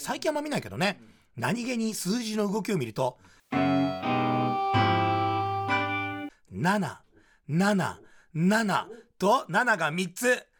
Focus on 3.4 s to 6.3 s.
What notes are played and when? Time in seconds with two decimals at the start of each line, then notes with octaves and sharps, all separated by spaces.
3.52 F#2 C#3 E5
4.03 B2 G#3 D#4 G4
4.74 F2 G#2 F3 E4
5.68 D4 D5 B5 F#6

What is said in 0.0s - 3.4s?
最近は見ないけどね。何気に数字の動きを見ると、